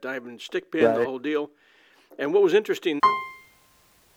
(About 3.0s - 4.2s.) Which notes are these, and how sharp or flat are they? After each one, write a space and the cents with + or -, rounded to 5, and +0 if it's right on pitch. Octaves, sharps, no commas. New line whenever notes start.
C6 +5